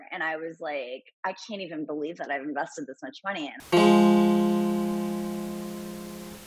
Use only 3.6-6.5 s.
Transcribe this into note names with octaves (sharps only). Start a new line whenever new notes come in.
F3 G#3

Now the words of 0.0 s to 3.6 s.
And I was like, I can't even believe that I've invested this much money and